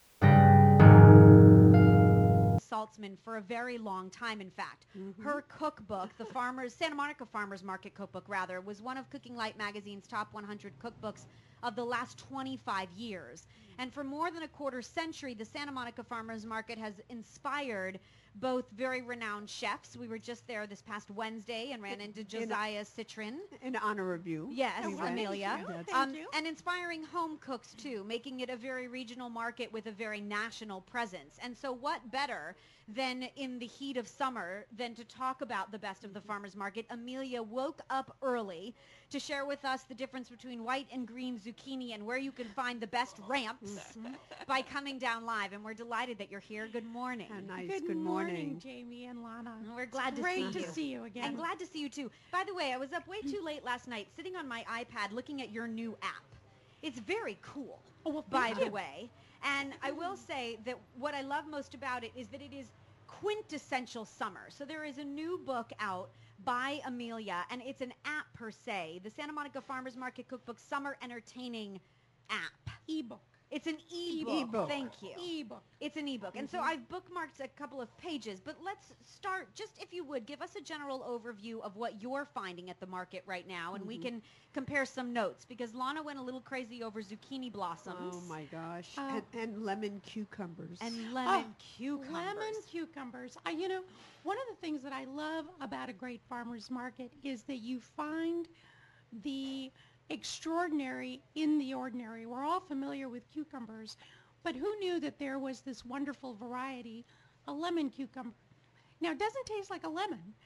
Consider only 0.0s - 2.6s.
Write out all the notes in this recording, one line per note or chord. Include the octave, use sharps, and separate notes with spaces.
G2 C#3 G3 B4 G5 A#6
F1 G#2 D#3 G#3 F#4 F6
F5